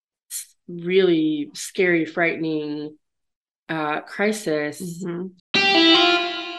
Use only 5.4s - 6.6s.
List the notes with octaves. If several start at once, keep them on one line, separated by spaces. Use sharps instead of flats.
G4
E4
F4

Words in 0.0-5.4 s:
really scary, frightening uh crisis Mhm.